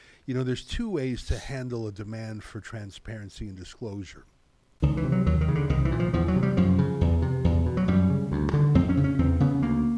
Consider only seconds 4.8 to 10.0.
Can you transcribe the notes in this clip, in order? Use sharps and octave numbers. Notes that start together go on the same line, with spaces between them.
C#2 D#3
E3
C3
F#3
D#2 F#3
D#3
C#3
D3
C2 D#3
E3
A#2
F3
E2 F3
F#3
C3
G3
F#2 F3
C#3
E2
C3
E2
B2
F#3
F#2 G3
C#3
D2
D3
F2 C4
C#4
C#3
C#4
E2 C4
C#3 B3
D2 A#3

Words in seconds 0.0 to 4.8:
You know, there's two ways to handle a demand for transparency and disclosure.